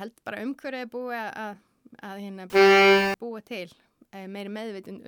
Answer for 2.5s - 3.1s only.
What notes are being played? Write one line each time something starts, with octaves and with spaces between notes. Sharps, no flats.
G3